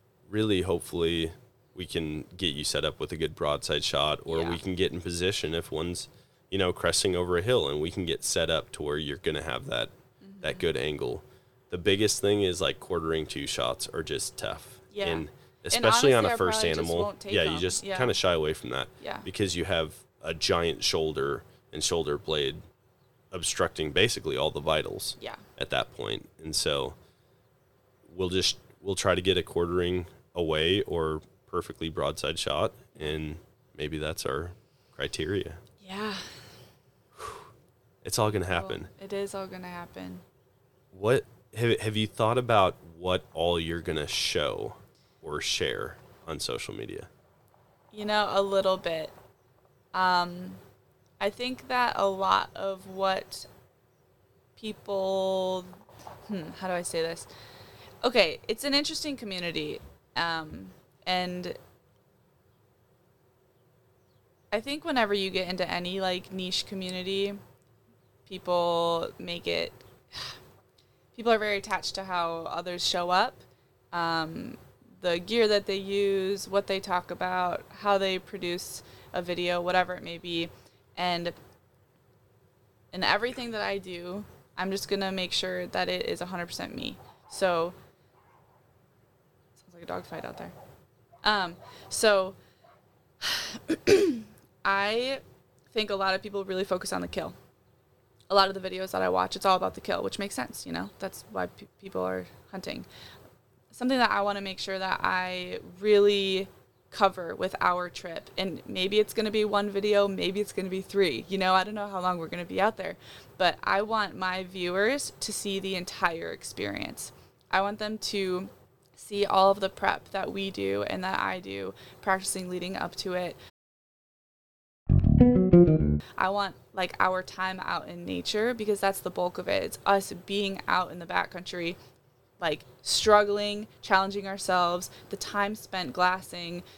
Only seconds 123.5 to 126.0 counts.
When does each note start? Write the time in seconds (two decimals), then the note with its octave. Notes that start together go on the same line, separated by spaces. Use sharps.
124.89 F#1
125.04 D1
125.21 B3
125.35 F#3
125.53 F3
125.67 D#3
125.80 D2